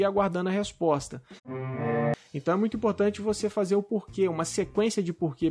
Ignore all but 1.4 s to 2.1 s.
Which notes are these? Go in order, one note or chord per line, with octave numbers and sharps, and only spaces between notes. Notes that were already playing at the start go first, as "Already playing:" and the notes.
C3
A#2 D3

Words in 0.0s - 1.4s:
aguardando a resposta.